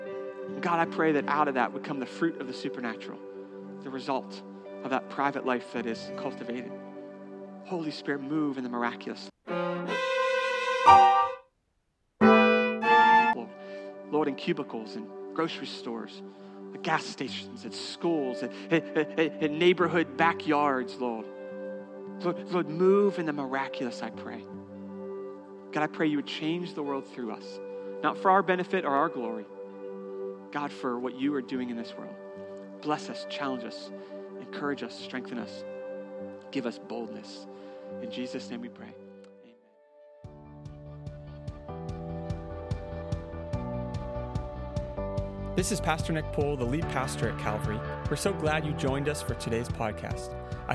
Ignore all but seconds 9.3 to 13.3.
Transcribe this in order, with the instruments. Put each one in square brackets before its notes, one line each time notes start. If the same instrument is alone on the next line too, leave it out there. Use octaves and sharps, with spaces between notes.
[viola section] F3 C#4
B4 C5
[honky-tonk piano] G5 A#5 D6
[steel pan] A3 G4 A4 [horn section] B4
[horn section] A#3 [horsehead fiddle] A5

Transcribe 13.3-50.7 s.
Lord. Lord, in cubicles and grocery stores, at gas stations, at schools, at, at, at, at neighborhood backyards, Lord. Lord. Lord, move in the miraculous, I pray. God, I pray you would change the world through us, not for our benefit or our glory. God, for what you are doing in this world. Bless us, challenge us, encourage us, strengthen us, give us boldness. In Jesus' name we pray. This is Pastor Nick Poole, the lead pastor at Calvary. We're so glad you joined us for today's podcast. I